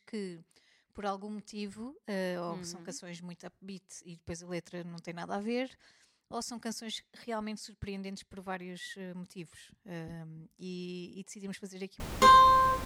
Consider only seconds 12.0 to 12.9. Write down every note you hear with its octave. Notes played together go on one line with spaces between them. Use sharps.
C5